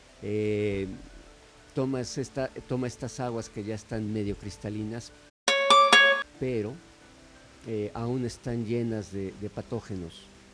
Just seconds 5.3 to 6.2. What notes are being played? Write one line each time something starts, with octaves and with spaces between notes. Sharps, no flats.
C#5
D6
C#5